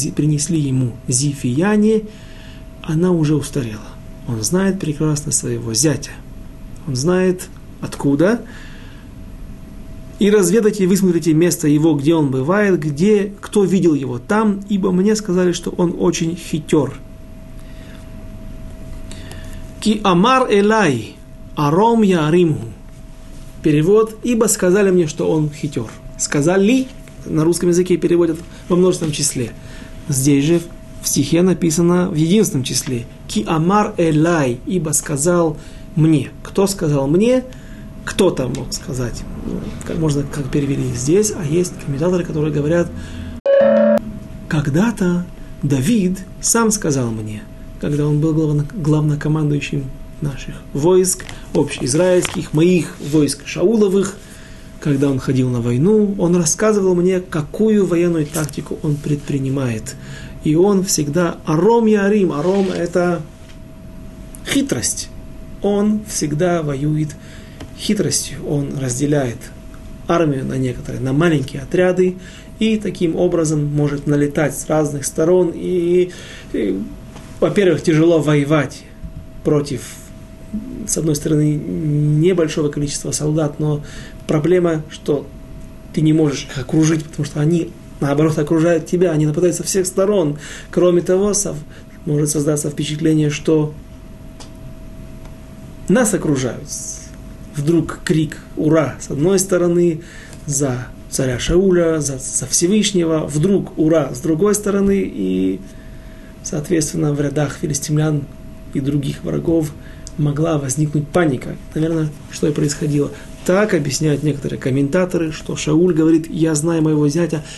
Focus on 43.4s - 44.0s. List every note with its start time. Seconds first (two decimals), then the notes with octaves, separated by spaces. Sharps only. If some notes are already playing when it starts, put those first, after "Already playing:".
43.46 C#5
43.53 D5
43.60 A3 E5
43.77 D5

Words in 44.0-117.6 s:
когда-то Давид сам сказал мне, когда он был главно, главнокомандующим наших войск, общеизраильских, моих войск Шауловых, когда он ходил на войну, он рассказывал мне, какую военную тактику он предпринимает. И он всегда аром ярим, аром это хитрость. Он всегда воюет хитростью он разделяет армию на некоторые, на маленькие отряды, и таким образом может налетать с разных сторон. И, и во-первых, тяжело воевать против, с одной стороны, небольшого количества солдат, но проблема, что ты не можешь их окружить, потому что они, наоборот, окружают тебя, они нападают со всех сторон. Кроме того, может создаться впечатление, что нас окружают вдруг крик «Ура!» с одной стороны, за царя Шауля, за, за Всевышнего, вдруг «Ура!» с другой стороны, и, соответственно, в рядах филистимлян и других врагов могла возникнуть паника. Наверное, что и происходило. Так объясняют некоторые комментаторы, что Шауль говорит, я знаю моего зятя,